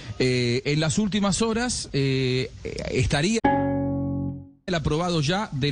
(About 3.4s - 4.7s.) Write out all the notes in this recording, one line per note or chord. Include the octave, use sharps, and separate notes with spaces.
F#1 F#3 C#4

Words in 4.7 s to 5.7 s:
el aprobado ya del